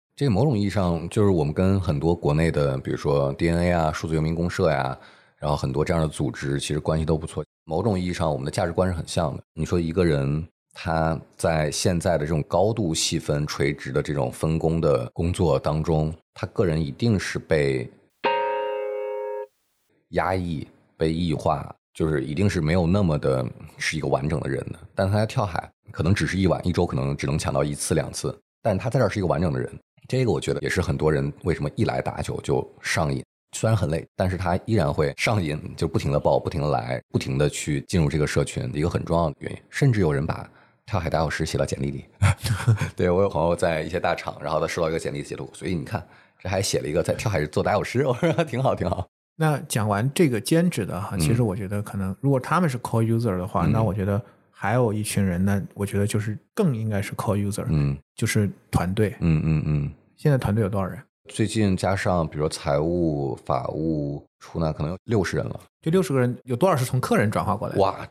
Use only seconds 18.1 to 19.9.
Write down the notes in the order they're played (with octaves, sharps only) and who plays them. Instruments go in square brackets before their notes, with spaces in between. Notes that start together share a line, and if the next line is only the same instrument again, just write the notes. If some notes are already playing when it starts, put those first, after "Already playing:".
[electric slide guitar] G#4 C5 C#5 A#5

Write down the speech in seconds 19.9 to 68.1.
压抑、被异化，就是一定是没有那么的是一个完整的人的。但他在跳海，可能只是一晚，一周可能只能抢到一次两次，但他在这儿是一个完整的人。这个我觉得也是很多人为什么一来打酒就上瘾。虽然很累，但是他依然会上瘾，就不停的报，不停的来，不停的去进入这个社群的一个很重要的原因。甚至有人把跳海大教师写到简历里。对我有朋友在一些大厂，然后他收到一个简历记录，所以你看，这还写了一个在跳海做打教师，我说挺好，挺好。那讲完这个兼职的哈，其实我觉得可能如果他们是 core user 的话，那我觉得还有一群人呢，我觉得就是更应该是 core user，嗯，就是团队，嗯嗯嗯。现在团队有多少人？最近加上，比如财务、法务、出纳，可能有六十人了。这六十个人有多少是从客人转化过来？哇！